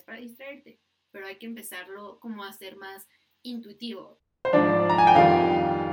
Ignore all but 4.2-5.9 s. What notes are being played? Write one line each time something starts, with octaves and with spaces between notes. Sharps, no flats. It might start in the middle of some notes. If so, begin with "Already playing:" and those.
C5
G#2 F3 D4 D5
A#5
G#5
G5
F2 D#3 G3 F4 F5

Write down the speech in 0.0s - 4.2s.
para distraerte, pero hay que empezarlo como a hacer más intuitivo,